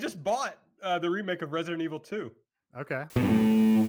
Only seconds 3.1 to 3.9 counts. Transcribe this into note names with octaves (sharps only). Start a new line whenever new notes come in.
B2
G2
A2